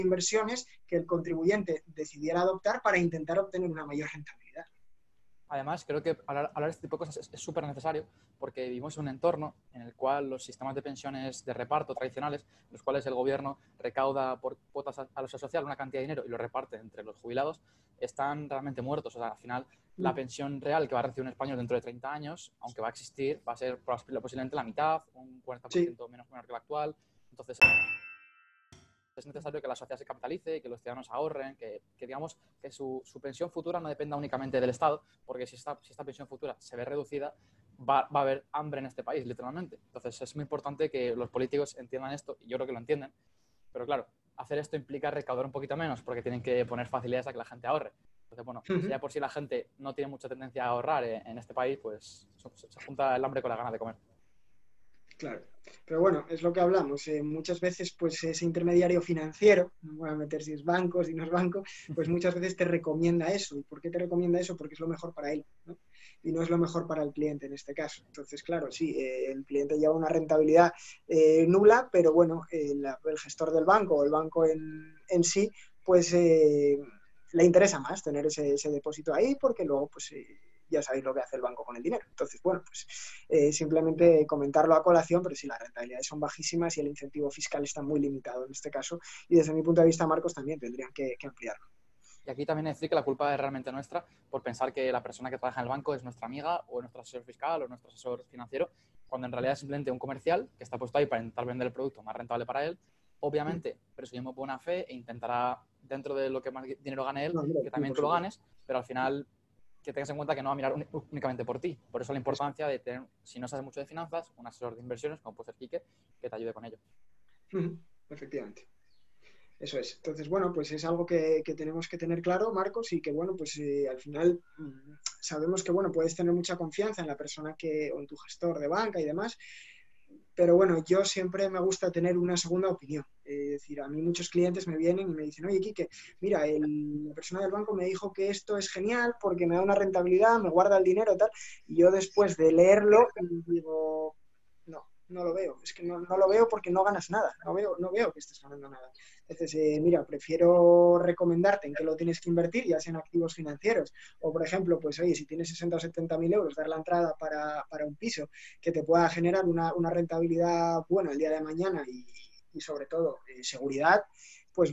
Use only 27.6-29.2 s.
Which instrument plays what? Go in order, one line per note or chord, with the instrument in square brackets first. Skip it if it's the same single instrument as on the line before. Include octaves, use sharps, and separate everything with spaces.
[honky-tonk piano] E7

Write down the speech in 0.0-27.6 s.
inversiones que el contribuyente decidiera adoptar para intentar obtener una mayor rentabilidad. Además, creo que hablar, de este tipo de cosas es súper necesario porque vivimos en un entorno en el cual los sistemas de pensiones de reparto tradicionales, los cuales el gobierno recauda por cuotas a, la sociedad social una cantidad de dinero y lo reparte entre los jubilados, están realmente muertos. O sea, al final, la mm. pensión real que va a recibir un español dentro de 30 años, aunque va a existir, va a ser posiblemente la mitad, un 40% menos menor que la actual. Entonces